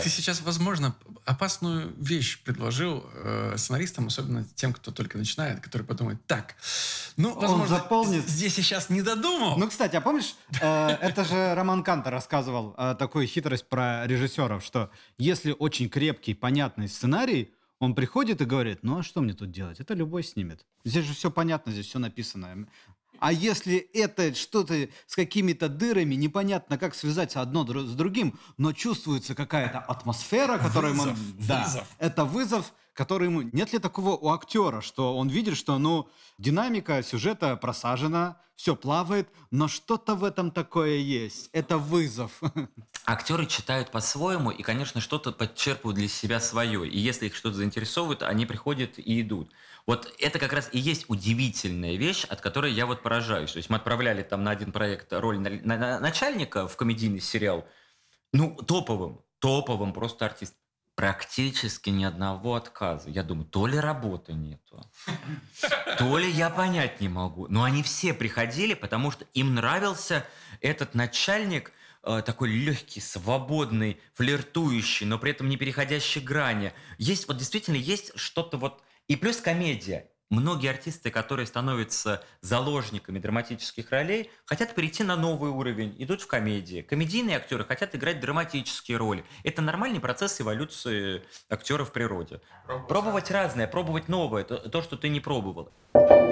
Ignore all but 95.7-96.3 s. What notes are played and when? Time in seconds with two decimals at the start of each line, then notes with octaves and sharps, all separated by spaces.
95.95 D5
96.10 D5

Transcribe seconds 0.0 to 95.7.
Ты, ты сейчас, возможно, опасную вещь предложил э, сценаристам, особенно тем, кто только начинает, который подумает, так, ну, возможно, Он заполнит... здесь сейчас не додумал. Ну, кстати, а помнишь, э, это же Роман Канта рассказывал э, такую хитрость про режиссеров, что если очень крепкий, понятный сценарий, он приходит и говорит, ну а что мне тут делать? Это любой снимет. Здесь же все понятно, здесь все написано. А если это что-то с какими-то дырами, непонятно, как связать одно с другим, но чувствуется какая-то атмосфера, которая... Вызов, да, вызов. это вызов, который ему... Нет ли такого у актера, что он видит, что, ну, динамика сюжета просажена, все плавает, но что-то в этом такое есть. Это вызов. Актеры читают по-своему и, конечно, что-то подчерпывают для себя свое. И если их что-то заинтересовывает, они приходят и идут. Вот это как раз и есть удивительная вещь, от которой я вот поражаюсь. То есть мы отправляли там на один проект роль на, на, на начальника в комедийный сериал, ну, топовым, топовым просто артист. Практически ни одного отказа. Я думаю, то ли работы нету, то ли я понять не могу. Но они все приходили, потому что им нравился этот начальник– Э, такой легкий, свободный, флиртующий, но при этом не переходящий грани. Есть, вот действительно, есть что-то вот... И плюс комедия многие артисты, которые становятся заложниками драматических ролей, хотят перейти на новый уровень, идут в комедии. Комедийные актеры хотят играть драматические роли. Это нормальный процесс эволюции актера в природе. Пробовать, пробовать разное, пробовать новое, то, то, что ты не пробовал.